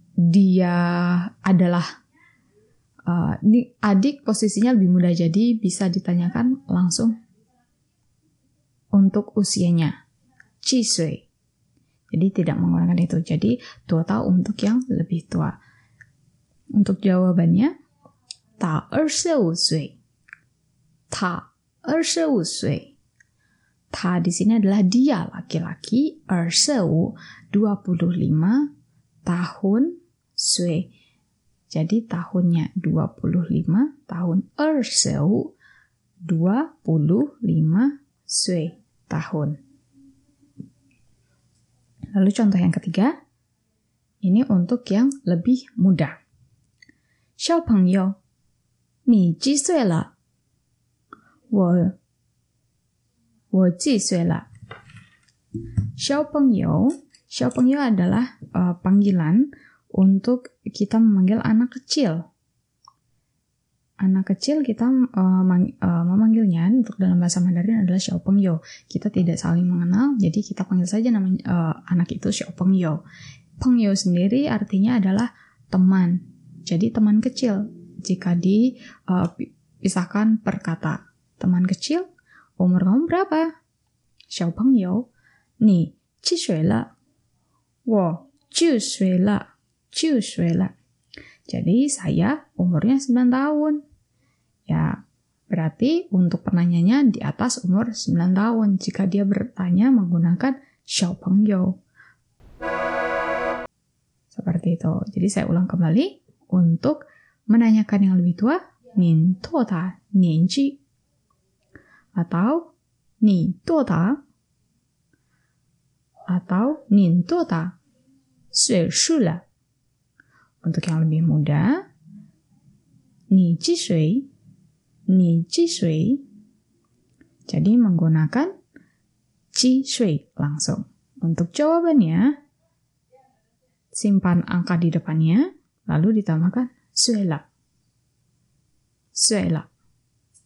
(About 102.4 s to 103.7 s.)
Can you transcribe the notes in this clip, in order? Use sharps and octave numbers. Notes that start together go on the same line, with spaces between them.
F3 B3 E4 B4 C#5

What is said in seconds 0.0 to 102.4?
dia adalah uh, adik posisinya lebih mudah jadi bisa ditanyakan langsung untuk usianya. Cisui. Jadi tidak menggunakan itu. Jadi tua tahu untuk yang lebih tua. Untuk jawabannya ta sui. Ta sui. Ta di sini adalah dia laki-laki. 25 tahun sui. Jadi tahunnya 25, tahun erseu 25 sui tahun. Lalu contoh yang ketiga, ini untuk yang lebih muda. 小朋友，你几岁了？我我几岁了？小朋友 Xiaopengyo adalah uh, panggilan untuk kita memanggil anak kecil. Anak kecil kita uh, mang, uh, memanggilnya untuk dalam bahasa Mandarin adalah Xiaopengyo. Kita tidak saling mengenal, jadi kita panggil saja nama uh, anak itu Xiaopengyo. Pengyo sendiri artinya adalah teman. jadi teman kecil jika dipisahkan eh, per kata. Teman kecil, umur kamu berapa? Xiao Peng Yao, Ni qi Shui La. Wo Chu Shui La. Shui La. Jadi saya umurnya 9 tahun. Ya, berarti untuk penanyanya di atas umur 9 tahun jika dia bertanya menggunakan Xiao Peng Yao.